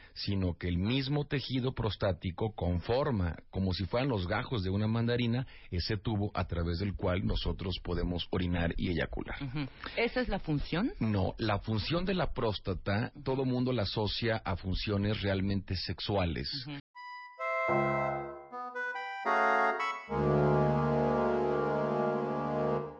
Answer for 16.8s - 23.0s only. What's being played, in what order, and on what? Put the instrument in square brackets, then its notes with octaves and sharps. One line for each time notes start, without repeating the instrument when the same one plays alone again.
[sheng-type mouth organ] B5
C5 E5
[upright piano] C#2
[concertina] B3
B4
G5 B5
A3 C#4 F#4 G#4 F5 A#5
B5 C#6 E6
[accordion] D2 G#3 A#3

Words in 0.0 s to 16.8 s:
sino que el mismo tejido prostático conforma, como si fueran los gajos de una mandarina, ese tubo a través del cual nosotros podemos orinar y eyacular. ¿Esa es la función? No, la función de la próstata, todo mundo la asocia a funciones realmente sexuales